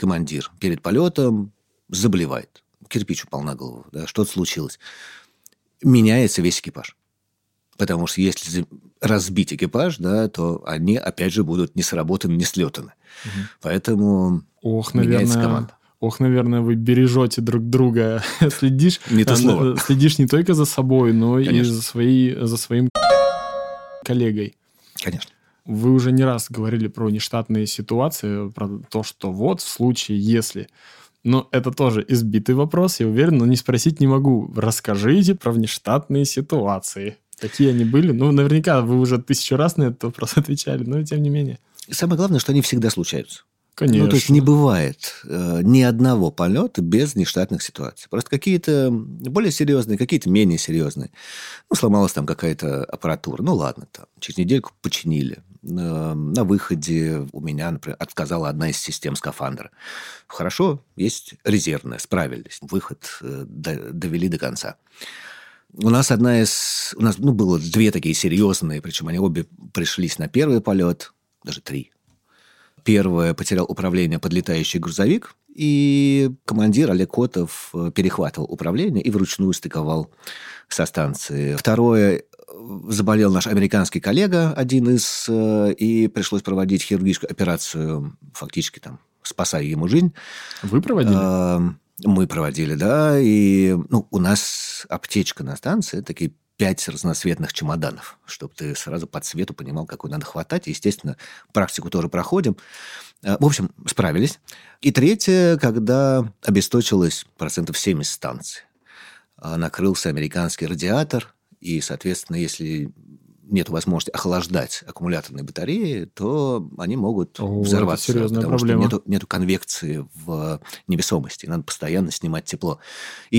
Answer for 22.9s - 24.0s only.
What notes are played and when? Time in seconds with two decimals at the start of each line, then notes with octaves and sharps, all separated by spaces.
22.95 D#5
23.03 F5
23.10 C#5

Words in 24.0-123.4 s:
коллегой. Конечно. Вы уже не раз говорили про нештатные ситуации, про то, что вот в случае, если но это тоже избитый вопрос, я уверен, но не спросить не могу. Расскажите про внештатные ситуации. Какие они были? Ну, наверняка вы уже тысячу раз на этот вопрос отвечали, но тем не менее. Самое главное, что они всегда случаются. Конечно. Ну, то есть не бывает э, ни одного полета без нештатных ситуаций. Просто какие-то более серьезные, какие-то менее серьезные. Ну, сломалась там какая-то аппаратура. Ну, ладно, там, через недельку починили. Э, на выходе у меня, например, отказала одна из систем скафандра. Хорошо, есть резервная, справились. Выход э, довели до конца. У нас одна из... У нас ну, было две такие серьезные, причем они обе пришлись на первый полет, даже три Первое потерял управление подлетающий грузовик, и командир Олег Котов э, перехватывал управление и вручную стыковал со станции. Второе, э, заболел наш американский коллега, один из, э, и пришлось проводить хирургическую операцию, фактически там спасая ему жизнь. Вы проводили? Мы проводили, да. И ну, у нас аптечка на станции, такие пять разноцветных чемоданов, чтобы ты сразу по цвету понимал, какой надо хватать. естественно, практику тоже проходим. А, в общем, справились. И третье, когда обесточилось процентов 70 станций. А, накрылся американский радиатор, и, соответственно, если нет возможности охлаждать аккумуляторные батареи, то они могут О, взорваться. Это потому проблема. что нету, нету конвекции в невесомости. Надо постоянно снимать тепло. И,